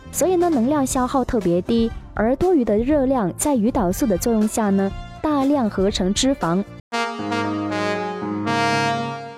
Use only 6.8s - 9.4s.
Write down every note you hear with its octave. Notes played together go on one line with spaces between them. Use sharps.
A#3 G#4
G#2
A#3
D#4
F#3 G#3
G#4
G#2
C#3 A#3
C#3
A#3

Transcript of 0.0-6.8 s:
所以呢能量消耗特别低，而多余的热量在胰岛素的作用下呢，大量合成脂肪。